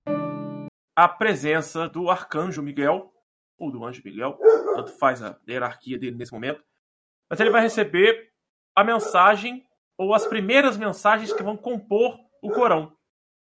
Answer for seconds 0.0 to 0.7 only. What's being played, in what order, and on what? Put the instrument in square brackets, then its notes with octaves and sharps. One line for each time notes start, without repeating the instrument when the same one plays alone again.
[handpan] C#3 E3 G#3 [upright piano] D4